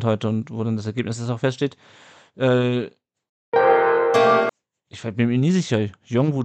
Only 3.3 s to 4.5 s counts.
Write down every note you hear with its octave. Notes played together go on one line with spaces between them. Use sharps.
F2 C3 A#4 C5 G5
A#1 A3 A#3 G4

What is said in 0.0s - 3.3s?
heute und wo dann das Ergebnis jetzt auch feststeht. Äh,